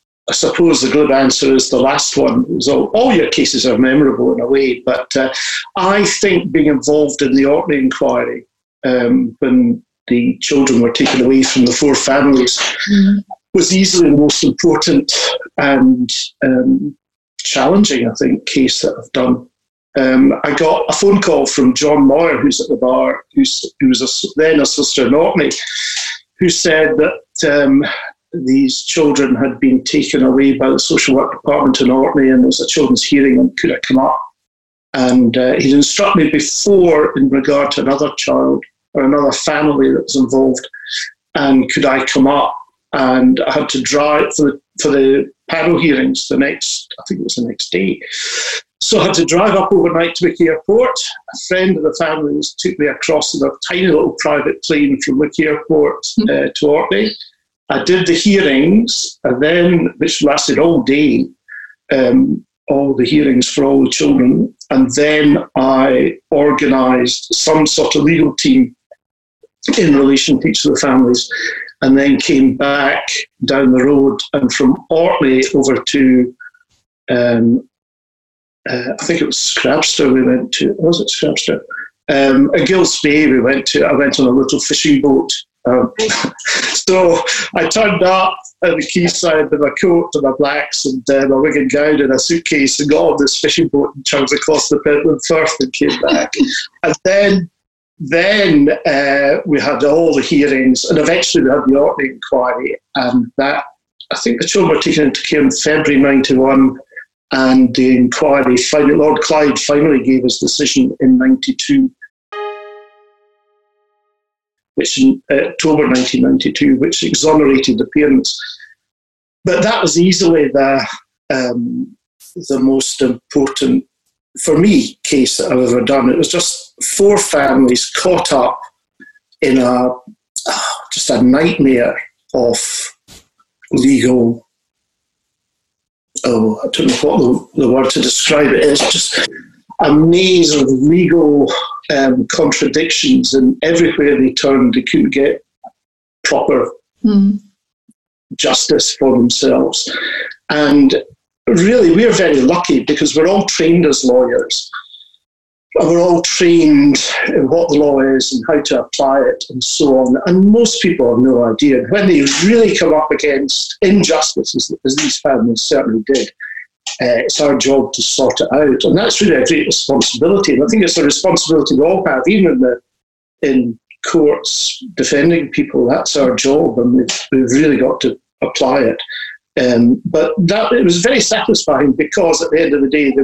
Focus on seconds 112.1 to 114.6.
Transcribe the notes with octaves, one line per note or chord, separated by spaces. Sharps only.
G#4 D#5